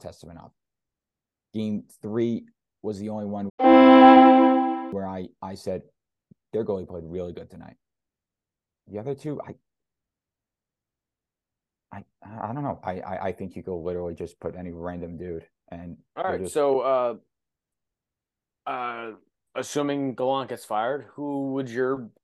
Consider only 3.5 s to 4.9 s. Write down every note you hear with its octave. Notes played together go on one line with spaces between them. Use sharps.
C4 E4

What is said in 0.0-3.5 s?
test him enough. Game three was the only one